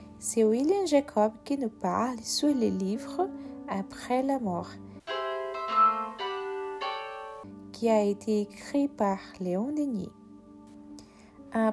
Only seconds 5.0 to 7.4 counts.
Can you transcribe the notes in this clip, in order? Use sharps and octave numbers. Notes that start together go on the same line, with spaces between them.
E4 G4 G#4 C5
C5 E5
A3 A#3 C5 E6
D4 G4 F#5 B5
A4 C#5 D5 G5